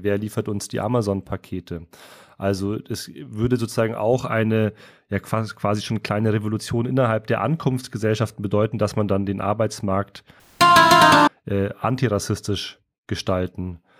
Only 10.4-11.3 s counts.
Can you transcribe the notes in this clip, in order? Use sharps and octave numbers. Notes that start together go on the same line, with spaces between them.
F4
E4
F4
D#4
D4